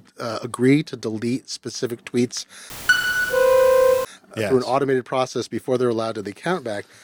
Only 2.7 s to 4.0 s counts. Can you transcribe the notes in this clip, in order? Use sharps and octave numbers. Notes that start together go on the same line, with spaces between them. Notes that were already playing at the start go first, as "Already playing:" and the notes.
F#6
B4 C5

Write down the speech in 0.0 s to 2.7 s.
uh, agree to delete specific tweets